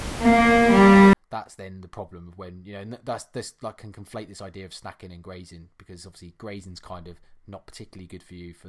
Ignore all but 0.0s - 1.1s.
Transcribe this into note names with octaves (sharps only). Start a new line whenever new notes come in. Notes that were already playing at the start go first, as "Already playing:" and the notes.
A#3
G3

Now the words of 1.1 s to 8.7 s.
that's then the problem of when you know that's this like can conflate this idea of snacking and grazing because obviously grazing's kind of not particularly good for you for